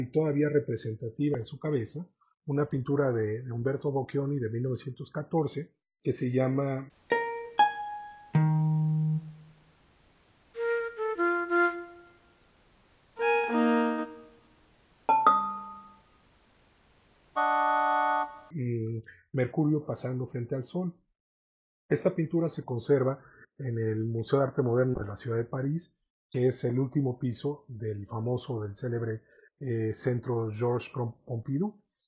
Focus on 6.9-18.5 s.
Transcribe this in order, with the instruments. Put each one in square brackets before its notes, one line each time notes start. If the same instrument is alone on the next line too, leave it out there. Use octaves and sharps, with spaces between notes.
[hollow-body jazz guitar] A#4
G#5
D#3
[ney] A#4
A4
F4
F4
[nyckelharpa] A#4 G#5
A#3 D#4
[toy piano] A5
D#6
[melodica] D4 D#5 F#5 C#6